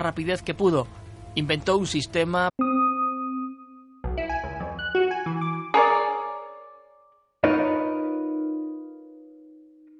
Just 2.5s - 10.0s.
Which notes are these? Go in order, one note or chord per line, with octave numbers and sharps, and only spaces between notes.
C4 D#6
B1
E4
G#5
C#2
F2
F#6
F#4
G#5
E3
D6
G#4 A#4 C#5 D5
D#4 F4 A#4 B4 C#5 D#5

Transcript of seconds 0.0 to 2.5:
rapidez que pudo, inventó un sistema